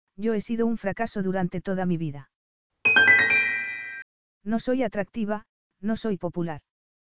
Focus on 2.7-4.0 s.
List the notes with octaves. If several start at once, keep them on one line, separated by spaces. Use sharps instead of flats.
D#7
G6
B6
A#6
D7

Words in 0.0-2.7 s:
yo he sido un fracaso durante toda mi vida.